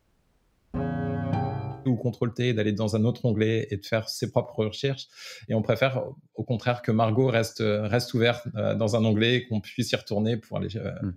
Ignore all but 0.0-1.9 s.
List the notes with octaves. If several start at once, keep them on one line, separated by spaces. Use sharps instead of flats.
E2 G#2 C#3
C2 G5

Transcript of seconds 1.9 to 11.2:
ou contrôle T, d'aller dans un autre onglet et de faire ses propres recherches. Et on préfère, au contraire, que Margot reste reste ouverte dans un onglet et qu'on puisse y retourner pour aller hmm.